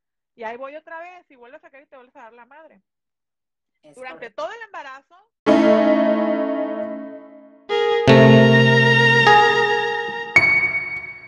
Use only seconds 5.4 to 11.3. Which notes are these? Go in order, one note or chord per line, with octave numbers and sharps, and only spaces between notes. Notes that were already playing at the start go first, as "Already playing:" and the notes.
A3 C#4 D#4 E4
G#4 A#4
C3 A3 A#4 A#5
G#4
C#7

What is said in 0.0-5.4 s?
Y ahí voy otra vez y vuelves a caer y te vuelves a dar la madre. Durante todo el embarazo